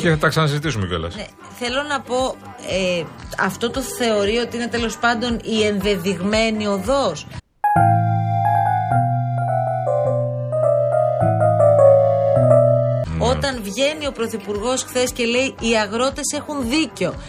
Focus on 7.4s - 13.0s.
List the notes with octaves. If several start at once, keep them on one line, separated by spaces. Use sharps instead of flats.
G#5
A2 E3 F5 G5
G#5
G5
F#5 G#5
B2 F5 G5
F5
E5 F#5
E5 F#5
C5 D5
B2 C5 D5
D#5
D5 E5
D#5 F5
A2 E3 E5 F#5
D#5 F5
D5 E5
C#5 D#5
B2 E5
D#5
D5 E5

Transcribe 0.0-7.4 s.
Και θα τα ξαναζητήσουμε κιόλας. Ναι, θέλω να πω, ε, αυτό το θεωρεί ότι είναι τέλος πάντων η ενδεδειγμένη οδός.